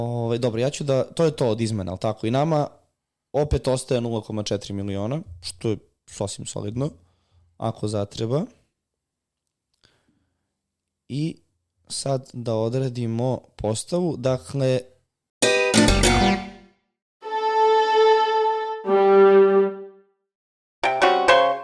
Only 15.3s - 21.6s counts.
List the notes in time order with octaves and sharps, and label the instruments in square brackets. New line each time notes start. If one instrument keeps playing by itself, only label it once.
[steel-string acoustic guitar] G4 B4 D#5
A2 F3 D4
[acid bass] F#1 [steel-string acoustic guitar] G3
[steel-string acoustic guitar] A#2 B3 F4
[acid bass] G3
[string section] A4
G3
[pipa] C3 G5
G3 C4 C#4 F#4
C#3 C5 C6 C#6